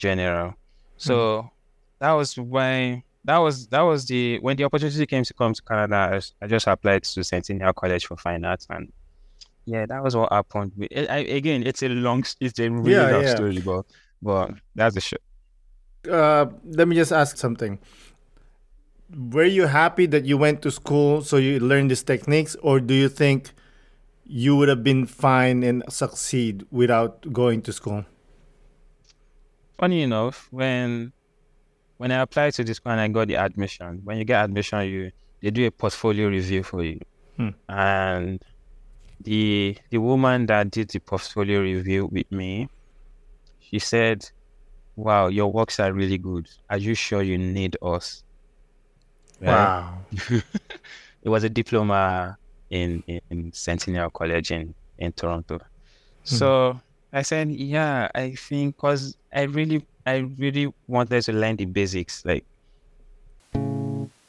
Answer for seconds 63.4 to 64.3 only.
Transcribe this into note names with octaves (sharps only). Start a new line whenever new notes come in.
A2 C#3